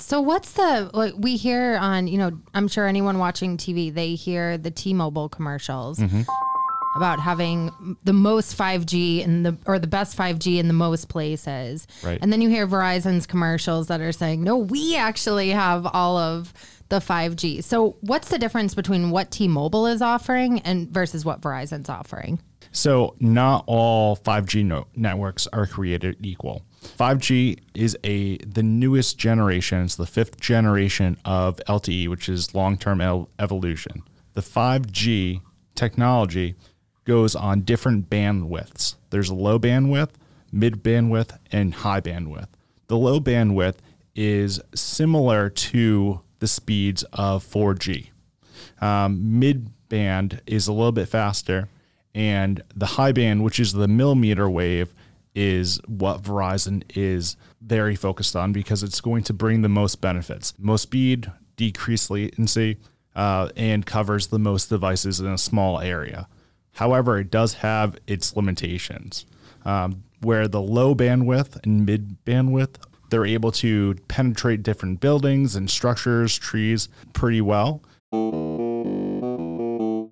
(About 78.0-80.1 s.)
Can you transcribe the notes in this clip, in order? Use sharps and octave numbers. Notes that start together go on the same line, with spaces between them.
A2
D#2
A#2
G1
B2
E2
A#2
A2